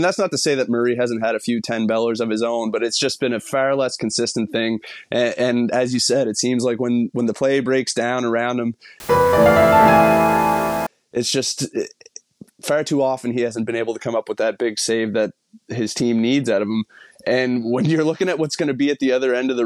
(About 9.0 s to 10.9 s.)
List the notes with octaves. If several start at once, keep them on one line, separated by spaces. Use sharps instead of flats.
F2 B4
E3 A3 D5
F5
F2 E5
A5
E3 A3
G#5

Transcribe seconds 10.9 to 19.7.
it's just far too often he hasn't been able to come up with that big save that his team needs out of him. And when you're looking at what's going to be at the other end of the